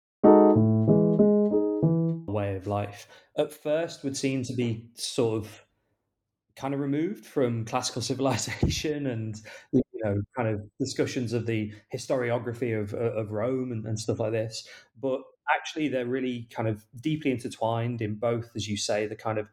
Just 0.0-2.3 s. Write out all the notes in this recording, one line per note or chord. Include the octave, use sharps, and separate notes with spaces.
G#3 D#4 F#4 A4
A2
E3 G#3
G#3
D#4 G#4
E3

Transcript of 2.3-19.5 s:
way of life. At first, would seem to be sort of kind of removed from classical civilization and you know kind of discussions of the historiography of of Rome and, and stuff like this. But actually they're really kind of deeply intertwined in both, as you say, the kind of